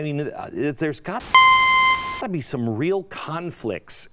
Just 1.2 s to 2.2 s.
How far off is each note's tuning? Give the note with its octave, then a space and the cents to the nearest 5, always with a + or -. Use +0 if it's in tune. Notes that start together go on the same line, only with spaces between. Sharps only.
C6 -10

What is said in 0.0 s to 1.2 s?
mean, it, there's got